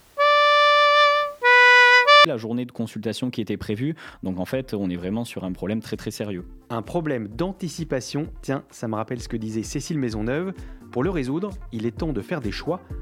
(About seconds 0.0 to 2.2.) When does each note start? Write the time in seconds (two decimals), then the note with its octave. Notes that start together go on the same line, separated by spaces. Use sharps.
0.19 D5
1.44 B4
2.07 D5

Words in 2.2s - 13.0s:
la journée de consultation qui était prévue. Donc en fait, on est vraiment sur un problème très très sérieux. Un problème d'anticipation, tiens, ça me rappelle ce que disait Cécile Maisonneuve. Pour le résoudre, il est temps de faire des choix